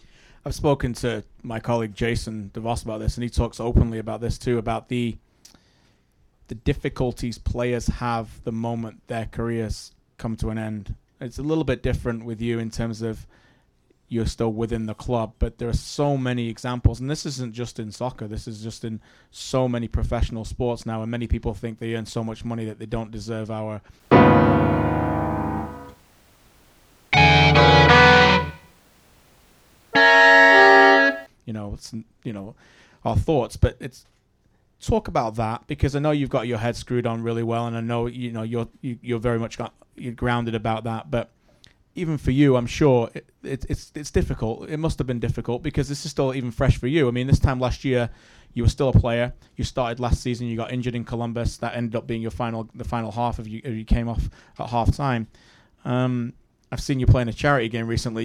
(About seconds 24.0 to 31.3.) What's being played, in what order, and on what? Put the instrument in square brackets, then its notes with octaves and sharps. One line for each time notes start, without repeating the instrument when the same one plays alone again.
[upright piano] A1 D#2 G#2 [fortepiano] C#3 B3 F4
[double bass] E2 D3 [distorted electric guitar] F#5 G#5
[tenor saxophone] A#2 [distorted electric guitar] C#4 [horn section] B4
[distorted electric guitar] F#3 G4 [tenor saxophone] B3
[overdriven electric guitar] C#4 [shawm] A#4 [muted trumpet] E5
[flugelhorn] G4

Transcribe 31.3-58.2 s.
you know, you know, our thoughts. But it's talk about that because I know you've got your head screwed on really well, and I know you know you're you, are you are very much got, you're grounded about that. But even for you, I'm sure it, it, it's it's difficult. It must have been difficult because this is still even fresh for you. I mean, this time last year, you were still a player. You started last season. You got injured in Columbus. That ended up being your final the final half of you. You came off at half time. Um, I've seen you playing a charity game recently.